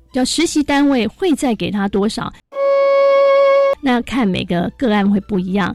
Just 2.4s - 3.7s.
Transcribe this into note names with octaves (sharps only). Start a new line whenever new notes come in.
C#5